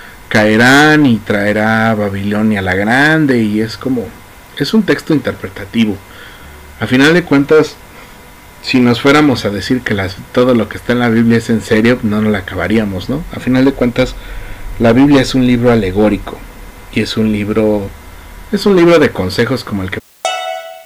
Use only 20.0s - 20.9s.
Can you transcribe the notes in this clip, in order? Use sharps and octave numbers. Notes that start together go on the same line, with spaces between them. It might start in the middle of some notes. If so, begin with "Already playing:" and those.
E5 F#5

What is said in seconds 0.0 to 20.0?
caerán y traerá Babilonia la grande y es como es un texto interpretativo. A final de cuentas, si nos fuéramos a decir que las, todo lo que está en la Biblia es en serio, no nos la acabaríamos, ¿no? A final de cuentas, la Biblia es un libro alegórico y es un libro es un libro de consejos como el que